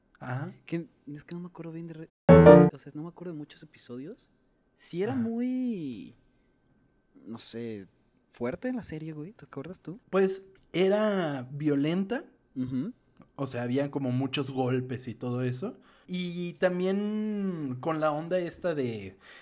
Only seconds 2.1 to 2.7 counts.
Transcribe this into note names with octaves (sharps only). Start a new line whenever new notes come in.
E2 A4 C#5
D3 F3 A#4 D5